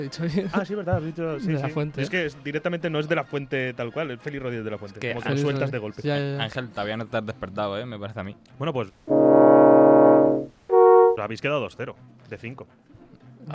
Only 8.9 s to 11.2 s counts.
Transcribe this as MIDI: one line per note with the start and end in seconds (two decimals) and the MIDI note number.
9.10 10.42 46
9.10 10.42 49
9.10 10.42 63
10.70 11.09 66
10.70 11.09 70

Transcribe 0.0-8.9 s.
he dicho bien. Ah, sí, verdad, has dicho. Sí, De la. Fuente. Es que es- directamente no es de la fuente tal cual, es Félix Rodríguez de la Fuente. Es que como que sueltas de golpe. Ya, ya, ya. Ángel, todavía no te has despertado, ¿eh? Me parece a mí. Bueno, pues